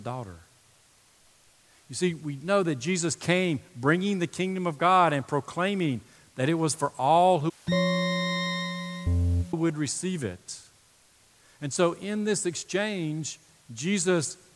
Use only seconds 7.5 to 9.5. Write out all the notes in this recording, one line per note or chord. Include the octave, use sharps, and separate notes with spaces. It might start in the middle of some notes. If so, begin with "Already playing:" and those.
F3 C#5 C6 A#6
F2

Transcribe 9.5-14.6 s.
would receive it. And so, in this exchange, Jesus